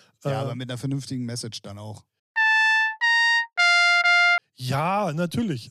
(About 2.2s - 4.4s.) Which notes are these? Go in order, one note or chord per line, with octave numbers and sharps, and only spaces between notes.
A5
A#5
F5
F5